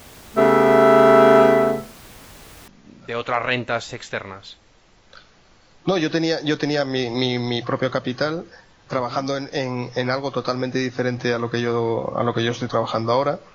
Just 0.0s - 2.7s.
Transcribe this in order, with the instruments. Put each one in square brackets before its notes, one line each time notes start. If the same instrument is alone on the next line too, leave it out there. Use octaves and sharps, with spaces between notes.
[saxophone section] C#3 A3 B3 G4 E5